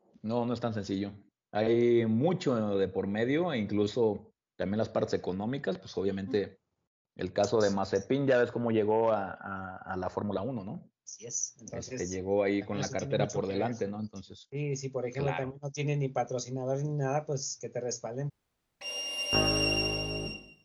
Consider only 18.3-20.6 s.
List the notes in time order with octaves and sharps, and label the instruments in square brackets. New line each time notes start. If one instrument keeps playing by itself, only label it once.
[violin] F7
[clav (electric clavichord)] G#1 D#3